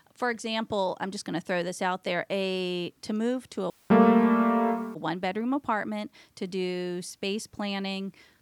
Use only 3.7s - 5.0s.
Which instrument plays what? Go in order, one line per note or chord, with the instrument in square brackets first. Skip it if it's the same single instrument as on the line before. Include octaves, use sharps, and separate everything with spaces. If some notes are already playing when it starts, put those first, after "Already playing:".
[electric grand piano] G3 A3 A#3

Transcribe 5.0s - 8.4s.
one bedroom apartment to do space planning,